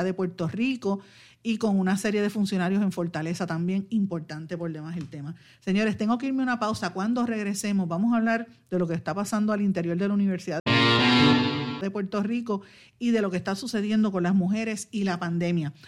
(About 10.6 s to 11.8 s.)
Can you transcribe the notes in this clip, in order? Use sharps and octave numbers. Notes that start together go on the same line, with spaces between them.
A#2 C#3
B2
D3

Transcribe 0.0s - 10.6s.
de Puerto Rico y con una serie de funcionarios en Fortaleza también, importante por demás el tema. Señores, tengo que irme a una pausa. Cuando regresemos vamos a hablar de lo que está pasando al interior de la Universidad